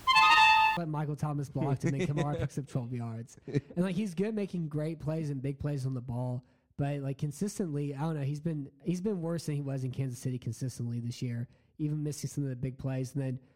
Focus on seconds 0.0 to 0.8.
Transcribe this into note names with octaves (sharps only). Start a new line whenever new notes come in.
C6
A5
D#6
A#5
A5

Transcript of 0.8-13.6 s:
let Michael Thomas block and then Kamara picks up 12 yards. And like he's good making great plays and big plays on the ball, but like consistently, I don't know, he's been he's been worse than he was in Kansas City consistently this year, even missing some of the big plays. And then